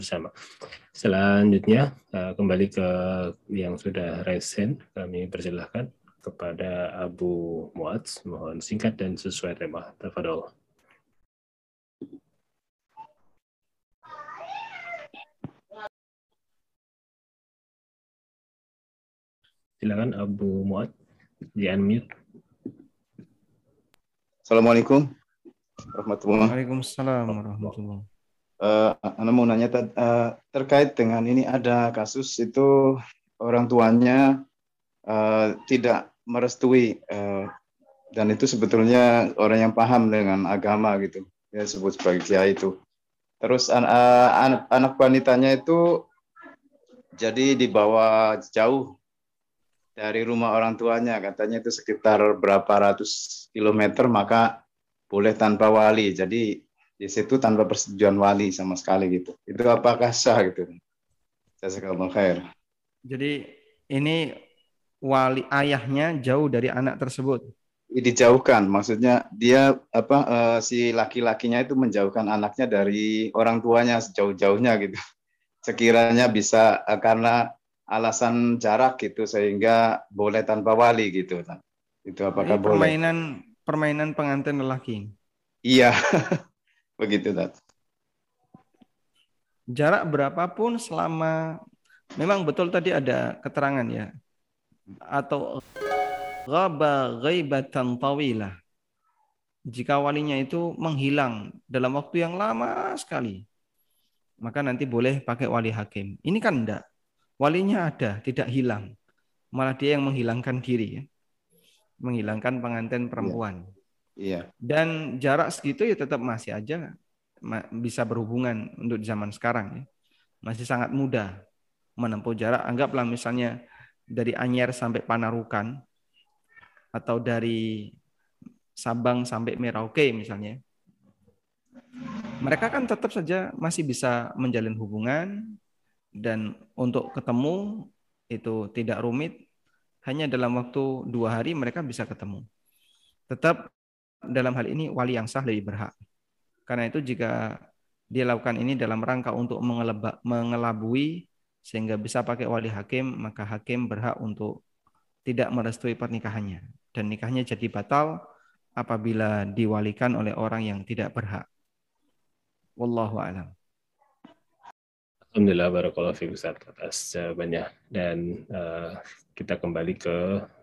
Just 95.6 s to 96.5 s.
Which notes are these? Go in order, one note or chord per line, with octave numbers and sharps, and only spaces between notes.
C5
G#4
C#5
F#5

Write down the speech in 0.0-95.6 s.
bersama. Selanjutnya uh, kembali ke yang sudah resen, kami persilahkan kepada Abu Muaz. Mohon singkat dan sesuai tema. Tafadol. Silakan Abu Muad. Di unmute. Assalamualaikum. Warahmatullahi Waalaikumsalam warahmatullahi uh, Anda mau nanya uh, terkait dengan ini ada kasus itu orang tuanya uh, tidak merestui uh, dan itu sebetulnya orang yang paham dengan agama gitu. Ya sebut sebagai kiai itu. Terus uh, anak, anak wanitanya itu jadi dibawa jauh dari rumah orang tuanya. Katanya itu sekitar berapa ratus kilometer maka boleh tanpa wali. Jadi di situ tanpa persetujuan wali sama sekali gitu. Itu apakah sah gitu? Jazakallah khair. Jadi ini wali ayahnya jauh dari anak tersebut? Dijauhkan. Maksudnya dia apa uh, si laki-lakinya itu menjauhkan anaknya dari orang tuanya sejauh-jauhnya gitu. Sekiranya bisa uh, karena alasan jarak gitu sehingga boleh tanpa wali gitu itu apakah Ini boleh? permainan permainan pengantin lelaki. Iya. Begitu tat jarak berapapun selama memang betul tadi ada keterangan ya atau